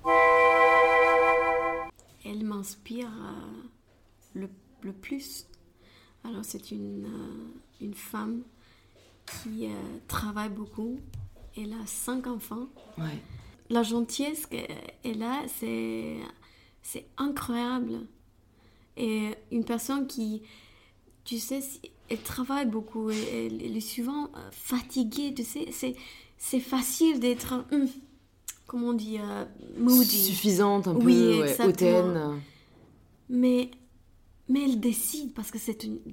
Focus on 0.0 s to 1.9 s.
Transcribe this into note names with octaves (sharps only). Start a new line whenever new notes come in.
E4 B4 G5 C6